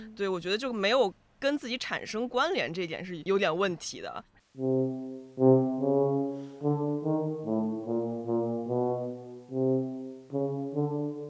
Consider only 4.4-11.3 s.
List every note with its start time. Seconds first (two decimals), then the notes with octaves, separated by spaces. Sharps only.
4.57 C3
5.40 C3
5.81 C#3
6.63 D3
7.04 D#3
7.45 A2
7.86 A#2
8.27 A#2
8.68 B2
9.51 C3
10.33 C#3
10.75 D3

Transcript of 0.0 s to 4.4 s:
对我觉得就没有跟自己产生关联，这一点是有点问题的。